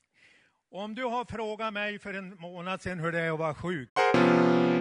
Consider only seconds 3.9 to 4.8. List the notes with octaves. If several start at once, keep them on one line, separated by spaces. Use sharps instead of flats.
G#4 A#4 C5 F#5 C6
C3 F3 B3 C#4 F4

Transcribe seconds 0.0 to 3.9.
Om du har frågat mig för en månad sedan hur det är att vara sjuk,